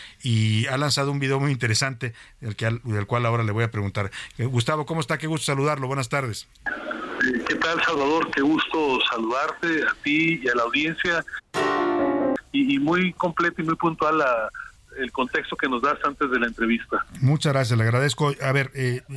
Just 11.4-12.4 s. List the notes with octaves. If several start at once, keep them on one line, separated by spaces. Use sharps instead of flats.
F3 A3 D4 F#4 G4 A#4
F4
C#4
C4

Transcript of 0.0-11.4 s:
y ha lanzado un video muy interesante del, que, del cual ahora le voy a preguntar. Eh, Gustavo, ¿cómo está? Qué gusto saludarlo, buenas tardes. ¿Qué tal, Salvador? Qué gusto saludarte a ti y a la audiencia